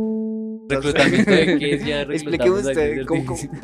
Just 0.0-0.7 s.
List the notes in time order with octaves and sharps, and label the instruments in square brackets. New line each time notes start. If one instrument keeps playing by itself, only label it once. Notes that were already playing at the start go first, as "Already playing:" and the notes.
Already playing: [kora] A3